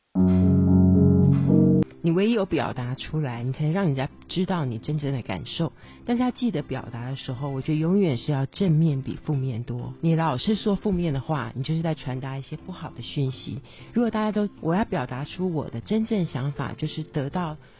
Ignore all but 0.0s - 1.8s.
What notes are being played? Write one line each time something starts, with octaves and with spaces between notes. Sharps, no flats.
F#2
C#3 G#3
F#2
C#3 G#3
F#1
F#2 E3 A#3 D#4